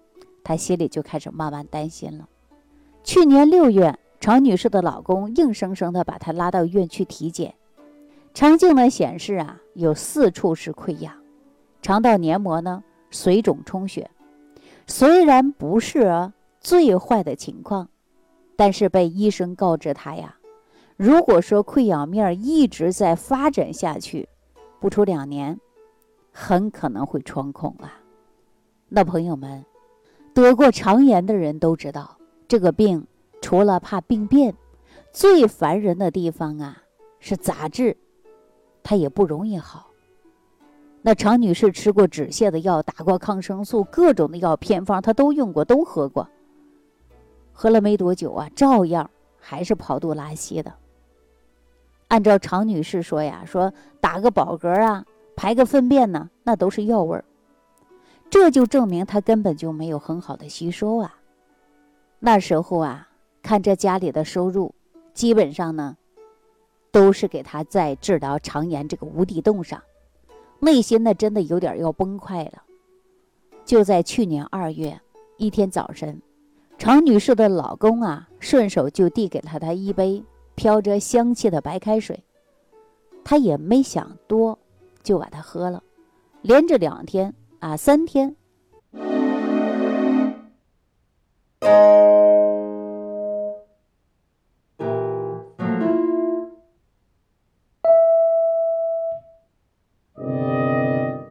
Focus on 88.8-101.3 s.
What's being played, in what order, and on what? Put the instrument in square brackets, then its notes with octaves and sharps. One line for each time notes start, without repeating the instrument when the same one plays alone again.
[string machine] A3 C4 D4 F#4 D#5
[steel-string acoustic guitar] G#3 D#4 C5 D#5
[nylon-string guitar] A#2 E3 G4 A#4 G#5
F3 F#3 A3 A#3
A#3 E4 F4
[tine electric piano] E5
[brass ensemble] G1 C3 D#3 G3 D5 D#5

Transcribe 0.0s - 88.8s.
她心里就开始慢慢担心了。去年六月，常女士的老公硬生生的把她拉到医院去体检，肠镜呢显示啊有四处是溃疡，肠道黏膜呢。水肿充血，虽然不是最坏的情况，但是被医生告知他呀，如果说溃疡面一直在发展下去，不出两年，很可能会穿孔啊。那朋友们，得过肠炎的人都知道，这个病除了怕病变，最烦人的地方啊是杂质，它也不容易好。那常女士吃过止泻的药，打过抗生素，各种的药偏方她都用过，都喝过。喝了没多久啊，照样还是跑肚拉稀的。按照常女士说呀，说打个饱嗝啊，排个粪便呢，那都是药味儿。这就证明她根本就没有很好的吸收啊。那时候啊，看这家里的收入，基本上呢，都是给她在治疗肠炎这个无底洞上。内心呢，真的有点要崩溃了。就在去年二月一天早晨，常女士的老公啊，顺手就递给了她一杯飘着香气的白开水，她也没想多，就把它喝了。连着两天啊，三天